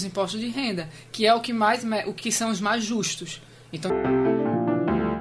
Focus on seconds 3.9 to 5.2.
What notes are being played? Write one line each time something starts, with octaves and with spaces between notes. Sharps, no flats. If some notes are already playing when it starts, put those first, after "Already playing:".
Already playing: C2 F4 G4 A4
C3 G4
A3 E4
D4
A#2
F3
E3 D4
F3
D2 G3
A3